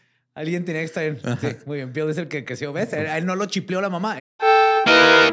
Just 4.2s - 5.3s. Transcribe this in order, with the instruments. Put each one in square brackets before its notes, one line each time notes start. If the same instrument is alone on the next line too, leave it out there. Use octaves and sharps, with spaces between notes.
[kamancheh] A4 G5
[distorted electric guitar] A#3 D#5 [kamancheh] E4 [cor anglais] A#4 [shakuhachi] B4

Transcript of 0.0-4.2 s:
Alguien tenía que estar en. Sí, muy bien. Bill es el que creció. ¿Ves? A él no lo chipleó la mamá.